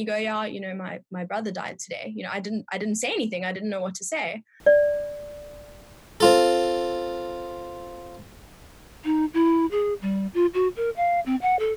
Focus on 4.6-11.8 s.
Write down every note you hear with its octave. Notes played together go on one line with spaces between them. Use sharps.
D5
C4 F4 A4
D#4
E4
G#4
G3
F4
F#4
A#4
F5
C4
F#5
A4